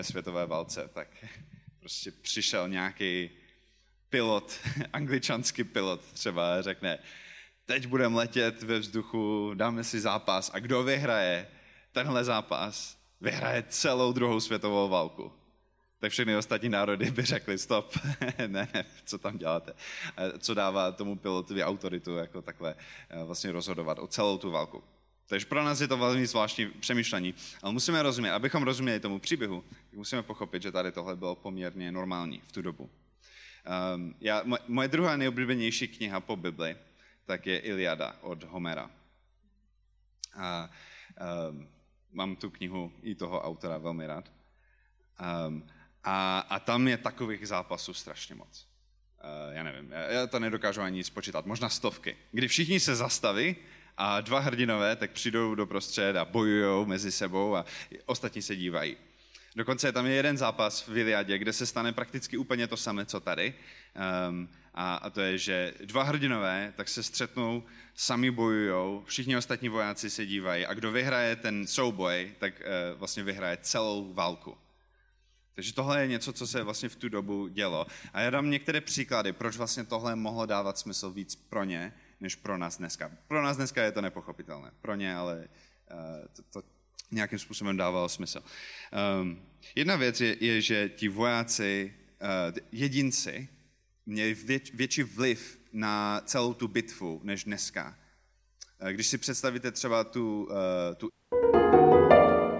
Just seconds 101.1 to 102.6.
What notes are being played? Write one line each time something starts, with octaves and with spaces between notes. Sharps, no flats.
B4
A#4
A#3 F4 G#4
D#3 F#4 A#4
F2 G#4 B4
A#3 D5 F5